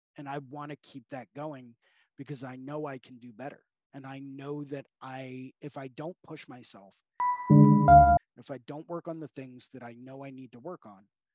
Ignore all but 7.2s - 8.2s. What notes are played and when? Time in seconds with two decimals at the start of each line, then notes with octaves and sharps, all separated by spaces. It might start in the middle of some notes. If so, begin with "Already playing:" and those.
Already playing: B5
7.50 D3 G#3 D4
7.88 D2 F5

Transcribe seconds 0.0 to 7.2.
And I want to keep that going because I know I can do better. And I know that I, if I don't push myself,